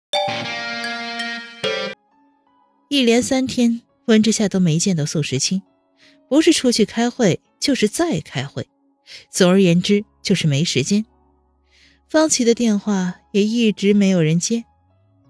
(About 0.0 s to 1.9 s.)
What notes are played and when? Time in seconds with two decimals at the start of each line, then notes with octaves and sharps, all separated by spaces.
0.13 D5 G5 G#5
0.28 A#2 C#4
0.45 A#3
0.84 G#6
1.19 A#6 G7
1.64 G3 A4 C5 C#5